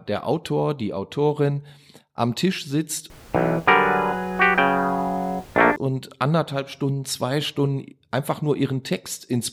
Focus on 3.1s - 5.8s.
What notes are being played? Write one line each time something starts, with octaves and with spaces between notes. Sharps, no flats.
B1 E3
D3 F#3 G3 G#4 A#4 B4
F#4 G4
C#3 G5
A#1 A3 A#3 D4